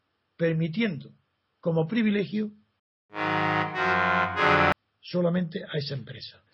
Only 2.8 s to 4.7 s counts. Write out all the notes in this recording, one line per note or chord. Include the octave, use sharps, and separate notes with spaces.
G#2 D#3 F#3
F#2 F3 F#4
F2 D3 F#3 G#4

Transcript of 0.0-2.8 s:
permitiendo como privilegio